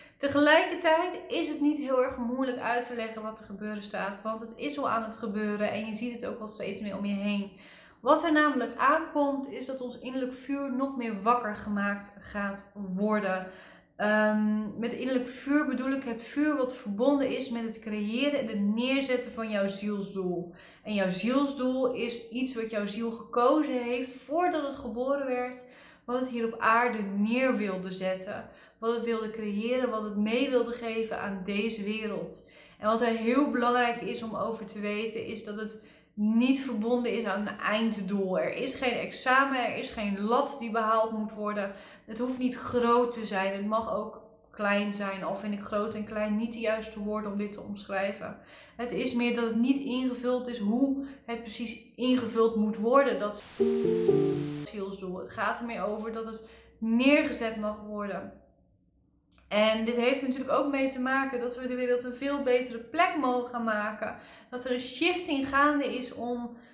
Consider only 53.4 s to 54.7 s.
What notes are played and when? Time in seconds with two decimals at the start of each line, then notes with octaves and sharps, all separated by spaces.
53.59 A#3 G4
53.83 F3 A4
54.08 D3 G4
54.32 D3